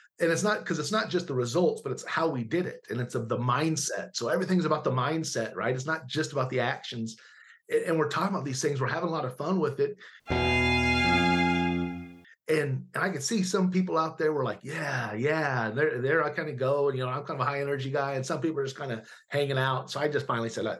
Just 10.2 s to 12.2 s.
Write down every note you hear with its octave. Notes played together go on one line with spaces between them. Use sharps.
E2 B2 F5 G#5
F2